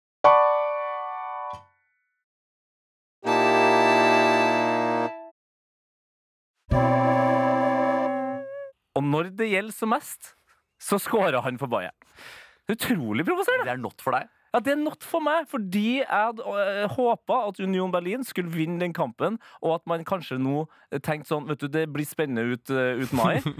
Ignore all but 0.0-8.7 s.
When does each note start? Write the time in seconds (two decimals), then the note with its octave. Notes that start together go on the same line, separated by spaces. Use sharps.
0.24 D5 F#5 A5 B5 C#6
3.25 A#2 A#3 D#4 E4 G4 A5
6.71 B2 C4 E4 C#5 D5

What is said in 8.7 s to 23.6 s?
Og når det gjelder som mest, så skårer han for Bayern. Utrolig provoserende. Det er not for deg. Ja, Det er not for meg, fordi jeg hadde øh, håpa at Union Berlin skulle vinne den kampen, og at man kanskje nå tenkte sånn Vet du, det blir spennende ut, øh, ut mai.